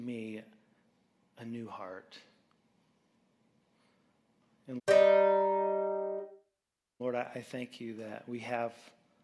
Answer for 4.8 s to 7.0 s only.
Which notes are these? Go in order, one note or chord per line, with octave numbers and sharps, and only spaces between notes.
G3 D#4